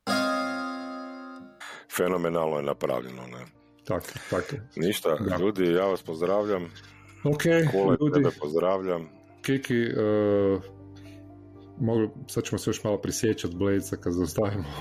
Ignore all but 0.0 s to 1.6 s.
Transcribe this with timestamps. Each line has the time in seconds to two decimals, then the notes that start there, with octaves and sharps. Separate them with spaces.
0.07 C4 F4 C#5 D#5 F5